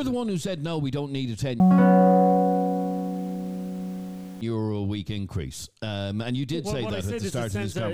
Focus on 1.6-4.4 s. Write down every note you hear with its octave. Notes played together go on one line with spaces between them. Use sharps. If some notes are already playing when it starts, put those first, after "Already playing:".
Already playing: F#3
C#4
B3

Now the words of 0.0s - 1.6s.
the one who said no, we don't need a ten